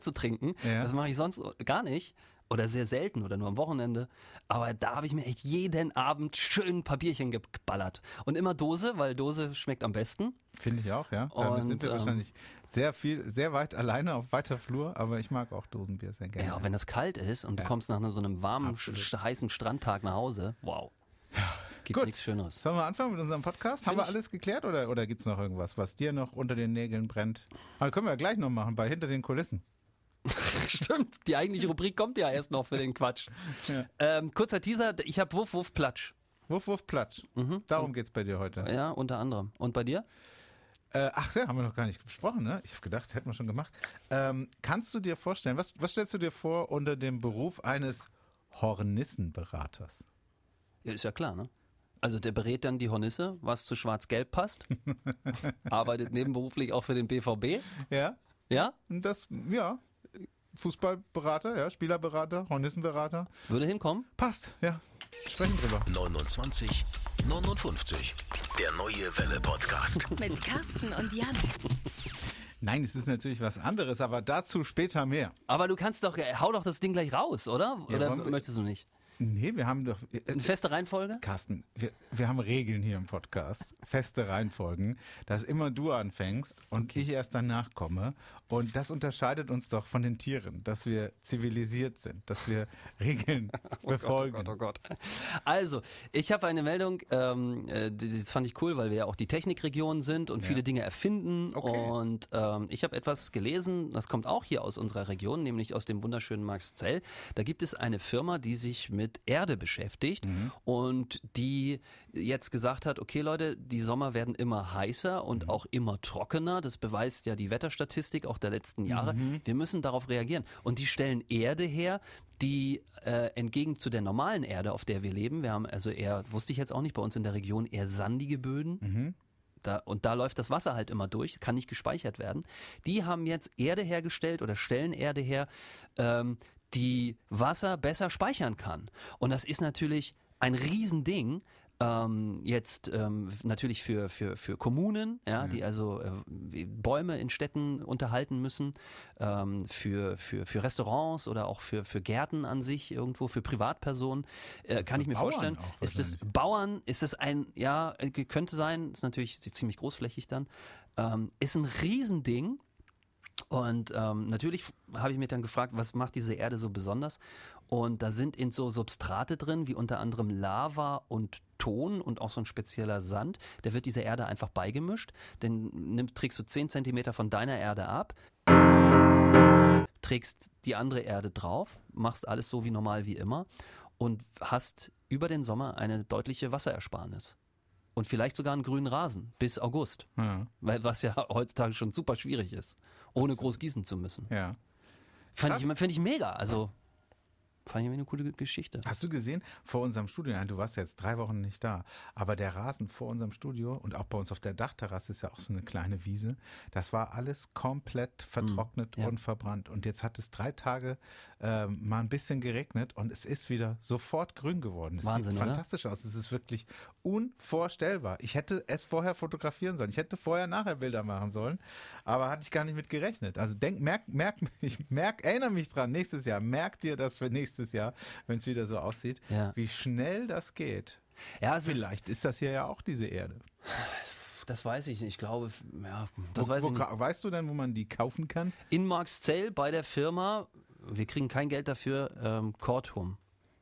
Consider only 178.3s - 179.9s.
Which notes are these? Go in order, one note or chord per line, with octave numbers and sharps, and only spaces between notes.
F2 C3 D#3
F2 C3 D#3
F2 C3 D#3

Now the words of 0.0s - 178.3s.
zu trinken. Ja. Das mache ich sonst gar nicht. Oder sehr selten oder nur am Wochenende. Aber da habe ich mir echt jeden Abend schön Bierchen geballert. Und immer Dose, weil Dose schmeckt am besten. Finde ich auch, ja. Damit Und, sind wir ähm, wahrscheinlich sehr viel, sehr weit alleine auf weiter Flur, aber ich mag auch Dosenbier sehr gerne. Ja, wenn das kalt ist und du Ja. kommst nach so einem warmen, heißen Strandtag nach Hause, wow. Gibt Gut. nichts Schöneres. Sollen wir anfangen mit unserem Podcast? Haben wir alles geklärt oder, oder gibt's noch irgendwas, was dir noch unter den Nägeln brennt? Aber können wir ja gleich noch machen, bei Hinter den Kulissen. Stimmt, die eigentliche Rubrik kommt ja erst noch für den Quatsch. Ja. Ähm, kurzer Teaser, ich habe Wuff, Wuff, Platsch. Wuff, wuff, platsch. Mhm. Darum geht's bei dir heute. Ja, unter anderem. Und bei dir? Äh, ach ja, haben wir noch gar nicht besprochen, ne? Ich habe gedacht, hätten wir schon gemacht. Ähm, kannst du dir vorstellen, was, was stellst du dir vor unter dem Beruf eines Hornissenberaters? Ja, ist ja klar, ne? Also der berät dann die Hornisse, was zu Schwarz-Gelb passt. arbeitet nebenberuflich auch für den BVB. Ja? Ja, Und das, ja. Fußballberater, ja, Spielerberater, Hornissenberater. würde hinkommen. Passt, ja. Sprechen drüber. 29 59. Der neue Welle Podcast. Mit Carsten und Jan. Nein, es ist natürlich was anderes, aber dazu später mehr. Aber du kannst doch, äh, hau doch das Ding gleich raus, oder? Ja, oder möchtest du nicht? Nee, wir haben doch. Äh, Eine feste Reihenfolge? Carsten, wir, wir haben Regeln hier im Podcast, feste Reihenfolgen, dass immer du anfängst und ich erst danach komme. Und das unterscheidet uns doch von den Tieren, dass wir zivilisiert sind, dass wir Regeln befolgen. Oh Gott. Also, ich habe eine Meldung, ähm, äh, die- das fand ich cool, weil wir ja auch die Technikregion sind und viele Dinge erfinden. Okay. Und ähm, ich habe etwas gelesen, das kommt auch hier aus unserer Region, nämlich aus dem wunderschönen Marxzell. Da gibt es eine Firma, die sich mit Erde beschäftigt und die jetzt gesagt hat, okay Leute, die Sommer werden immer heißer und auch immer trockener. Das beweist ja die Wetterstatistik auch der letzten Jahre. Wir müssen darauf reagieren. Und die stellen Erde her, die äh, entgegen zu der normalen Erde, auf der wir leben, wir haben also eher, wusste ich jetzt auch nicht, bei uns in der Region eher sandige Böden. Da, und da läuft das Wasser halt immer durch, kann nicht gespeichert werden. Die haben jetzt Erde hergestellt oder stellen Erde her, ähm, die Wasser besser speichern kann. Und das ist natürlich ein Riesending. Ähm, jetzt ähm, natürlich für, für, für Kommunen, ja, die also äh, Bäume in Städten unterhalten müssen, ähm, für, für, für Restaurants oder auch für, für Gärten an sich irgendwo, für Privatpersonen, äh, kann ich mir Bauern vorstellen. Ist es. Bauern, ist es ein, ja, äh, könnte sein, ist natürlich ziemlich großflächig dann, ähm, ist ein Riesending. Und ähm, natürlich habe ich mich dann gefragt, was macht diese Erde so besonders? Und da sind in so Substrate drin, wie unter anderem Lava und Ton und auch so ein spezieller Sand. Der wird dieser Erde einfach beigemischt. Dann nimm, trägst du 10 Zentimeter von deiner Erde ab,